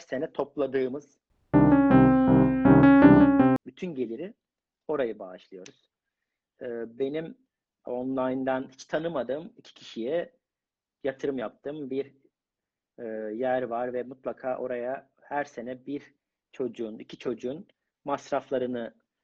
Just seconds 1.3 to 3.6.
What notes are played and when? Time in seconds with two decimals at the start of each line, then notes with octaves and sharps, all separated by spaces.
1.53 C2 C3 D#3 D4
1.72 C#4
1.90 C2 C3 D#3 C4
2.27 C2 C3 D#3
2.65 C2 C3 D#3 C#4
2.83 C#4
3.02 C#2 C3 E3 G3 D4
3.20 C#4
3.39 C3 C4